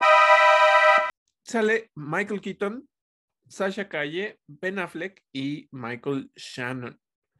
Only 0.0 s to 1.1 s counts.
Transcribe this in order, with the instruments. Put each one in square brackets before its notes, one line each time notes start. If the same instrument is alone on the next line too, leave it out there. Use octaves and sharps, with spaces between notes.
[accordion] D#5 E5 G5 B5 D#6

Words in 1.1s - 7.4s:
sale Michael Keaton, Sasha Calle, Ben Affleck y Michael Shannon.